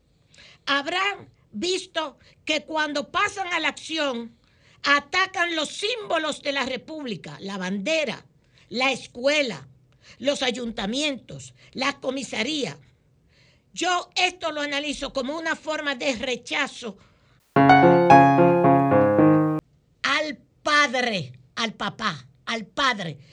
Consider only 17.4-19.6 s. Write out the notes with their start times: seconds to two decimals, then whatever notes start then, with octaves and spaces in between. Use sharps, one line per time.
17.56 C#3
17.69 F#5
17.83 F3
18.10 C#3 G#5
18.38 F3
18.64 C#3
18.91 G#2
19.18 D#3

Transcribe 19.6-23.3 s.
al padre, al papá, al padre,